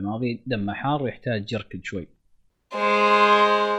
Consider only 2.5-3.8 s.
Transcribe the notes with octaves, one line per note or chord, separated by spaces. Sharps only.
G#3 C5